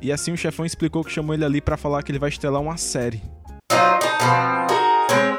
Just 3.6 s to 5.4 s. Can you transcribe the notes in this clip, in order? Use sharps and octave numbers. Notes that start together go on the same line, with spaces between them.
F#3 D#4 F4 C5
D#4 A5
B2 F3 C4
D#4 F#4 G#4 A#4
G#3 C4 C#5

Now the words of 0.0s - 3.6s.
E assim o chefão explicou que chamou ele ali para falar que ele vai estrelar uma série.